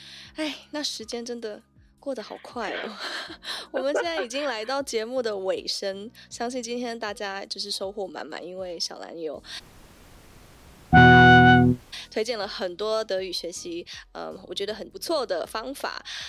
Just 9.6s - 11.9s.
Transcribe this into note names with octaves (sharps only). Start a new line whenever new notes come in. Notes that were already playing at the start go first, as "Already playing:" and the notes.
E2 B2 F#5